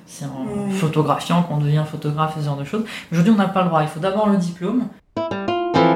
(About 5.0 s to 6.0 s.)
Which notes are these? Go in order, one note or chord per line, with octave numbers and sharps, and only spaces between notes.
E4
G3
F4
E3 F3 C4 A4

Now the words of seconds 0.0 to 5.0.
C'est en photographiant qu'on devient photographe, ce genre de choses. Aujourd'hui, on n'a pas le droit. Il faut d'abord le diplôme,